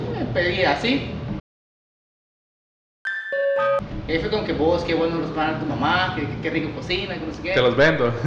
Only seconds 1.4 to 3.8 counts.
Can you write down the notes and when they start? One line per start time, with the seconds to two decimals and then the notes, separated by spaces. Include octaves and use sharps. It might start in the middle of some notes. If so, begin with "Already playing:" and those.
3.05 G6 A6
3.32 C#5
3.56 C#5 A5 D#6 G6